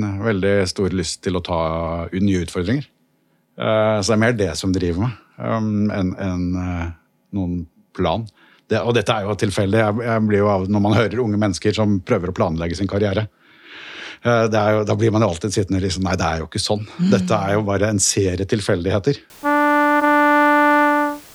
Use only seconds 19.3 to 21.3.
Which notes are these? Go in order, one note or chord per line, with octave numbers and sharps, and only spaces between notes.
D4
D4